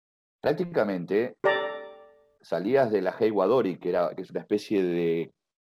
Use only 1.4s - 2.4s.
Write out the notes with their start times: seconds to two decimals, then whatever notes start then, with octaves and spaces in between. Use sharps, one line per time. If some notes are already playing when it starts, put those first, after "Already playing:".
1.44 G4 A4 D5 A#5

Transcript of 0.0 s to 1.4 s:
prácticamente